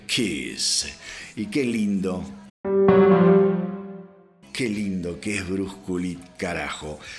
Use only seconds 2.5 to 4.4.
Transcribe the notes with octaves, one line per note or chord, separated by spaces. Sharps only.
G3
F#3 G3
F3 G3
G3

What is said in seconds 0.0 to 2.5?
Kiss. Y qué lindo